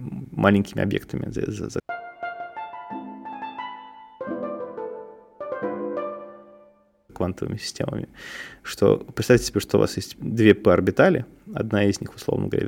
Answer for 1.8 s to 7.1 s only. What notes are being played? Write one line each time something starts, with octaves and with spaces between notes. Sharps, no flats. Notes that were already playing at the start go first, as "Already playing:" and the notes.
F5
F5
F5
A5
B5
G#3 C4 E4 A5
A5
G#5
A5
B5
C5
G#3 B3 E4 D5
D5
B4
A4
D5
C5
G#3 D4 F4 B4
D5